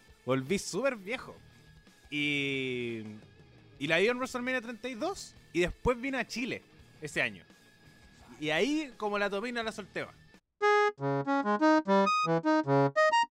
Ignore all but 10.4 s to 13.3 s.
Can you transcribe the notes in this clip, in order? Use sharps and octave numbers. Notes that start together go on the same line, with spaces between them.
G#4
C#3
C#4
G#3
D#4
G3
D#6
E3
D#4
C#3
D#5
A#5